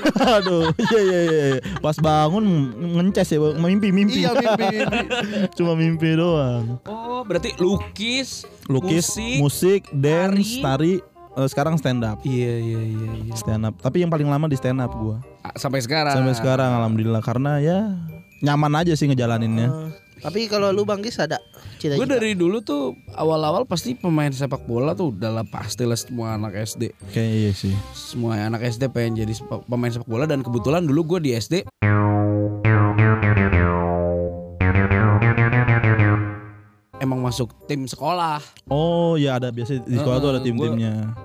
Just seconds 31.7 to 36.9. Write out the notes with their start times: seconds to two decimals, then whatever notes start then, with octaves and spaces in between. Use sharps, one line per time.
31.82 G#2
32.64 A2
32.75 G#2
32.98 A2
33.22 G#2
33.37 G2
33.53 F2
34.60 F#2
34.75 G2
34.91 G2
35.00 A2
35.07 G#2
35.22 A#2
35.37 A#2
35.52 B2
35.68 A#2
35.83 A2
35.99 G#2